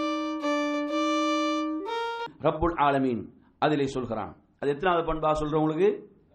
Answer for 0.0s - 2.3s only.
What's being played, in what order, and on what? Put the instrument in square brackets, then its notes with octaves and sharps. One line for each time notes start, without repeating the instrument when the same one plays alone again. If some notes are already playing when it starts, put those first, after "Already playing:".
Already playing: [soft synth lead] D#4 [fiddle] D5
[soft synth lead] D4 [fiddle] D5
[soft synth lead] D#4 [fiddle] D5
[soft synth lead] G4
[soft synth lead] A4 [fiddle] A#4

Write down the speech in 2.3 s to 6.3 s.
ரப்புல் ஆலமீன் அதிலே சொல்கிறான். அது எத்தனாவது பண்பா சொல்றேன் உங்களுக்கு?